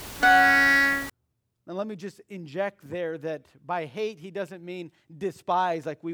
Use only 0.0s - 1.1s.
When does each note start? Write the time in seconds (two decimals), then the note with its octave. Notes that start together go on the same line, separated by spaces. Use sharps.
0.23 C#4 F#5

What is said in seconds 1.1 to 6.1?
Now, let me just inject there that by hate, he doesn't mean despise like we